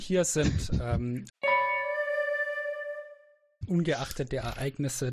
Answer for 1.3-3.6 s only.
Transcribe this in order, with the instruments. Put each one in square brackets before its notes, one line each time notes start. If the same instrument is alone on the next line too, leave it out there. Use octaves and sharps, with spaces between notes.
[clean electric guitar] C#5 B5 [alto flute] D5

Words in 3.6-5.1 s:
ungeachtet der Ereignisse